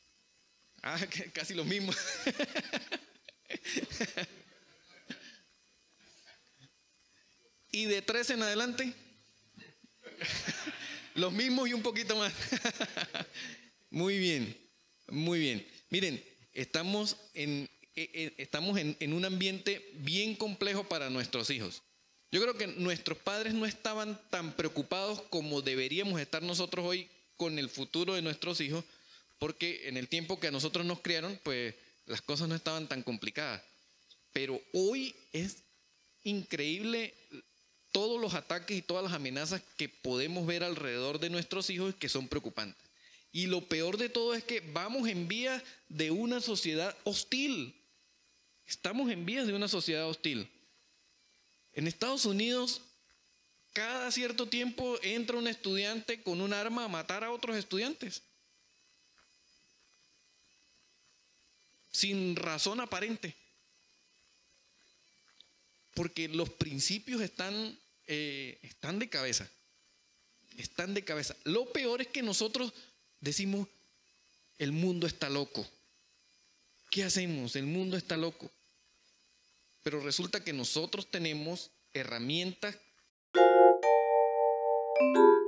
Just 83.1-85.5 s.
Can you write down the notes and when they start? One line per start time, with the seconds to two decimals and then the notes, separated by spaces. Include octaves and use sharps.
83.35 F4 F#4 A#4 C5 F5 G#5
83.83 A#4 D5 G5 A5
84.96 C4 D5
85.14 F4 G4 G#4 A5 B5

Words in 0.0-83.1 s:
Ah, casi lo mismo. ¿Y de 13 en adelante? Los mismos y un poquito más. muy bien, muy bien. Miren, estamos en, e, e, estamos en, un ambiente bien complejo para nuestros hijos. Yo creo que nuestros padres no estaban tan preocupados como deberíamos estar nosotros hoy con el futuro de nuestros hijos, porque en el tiempo que a nosotros nos criaron, pues las cosas no estaban tan complicadas. Pero hoy es increíble todos los ataques y todas las amenazas que podemos ver alrededor de nuestros hijos que son preocupantes. Y lo peor de todo es que vamos en vías de una sociedad hostil. Estamos en vías de una sociedad hostil. En Estados Unidos, cada cierto tiempo entra un estudiante con un arma a matar a otros estudiantes. Sin razón aparente. Porque los principios están, eh, están de cabeza. Están de cabeza. Lo peor es que nosotros decimos, el mundo está loco. ¿Qué hacemos? El mundo está loco. Pero resulta que nosotros tenemos herramientas